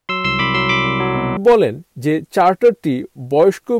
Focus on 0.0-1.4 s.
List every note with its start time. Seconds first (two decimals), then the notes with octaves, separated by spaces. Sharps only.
0.09 F#3 C6 E6
0.24 C2 C6 E6
0.39 C2 B5 D6
0.54 F#3 C6 E6
0.69 C2 B5 D6
0.85 C2
1.00 F#3
1.15 B2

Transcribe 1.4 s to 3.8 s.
বলেন যে চার চার্টারটি বয়স্ক